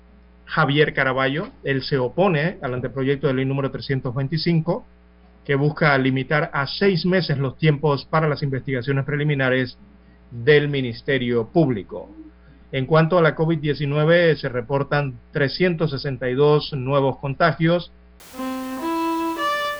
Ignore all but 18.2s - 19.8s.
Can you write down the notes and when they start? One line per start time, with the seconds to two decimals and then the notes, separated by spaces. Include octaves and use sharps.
18.35 C4
18.79 E4
19.38 D5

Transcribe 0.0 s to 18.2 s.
Javier Caraballo. Él se opone al anteproyecto de ley número 325 que busca limitar a seis meses los tiempos para las investigaciones preliminares del Ministerio Público. En cuanto a la COVID-19, se reportan 362 nuevos contagios